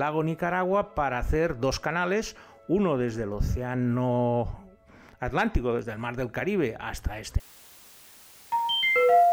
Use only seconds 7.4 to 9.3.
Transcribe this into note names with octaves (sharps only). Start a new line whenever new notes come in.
A#5
G7
C7
B4
F5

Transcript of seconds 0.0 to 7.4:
lago Nicaragua para hacer dos canales, uno desde el Océano Atlántico, desde el Mar del Caribe hasta este